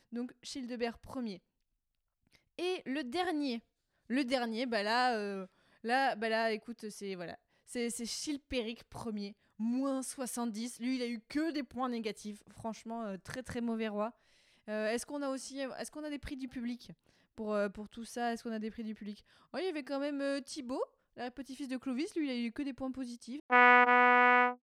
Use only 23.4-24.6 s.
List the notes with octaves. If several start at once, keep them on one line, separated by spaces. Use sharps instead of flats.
B3
B3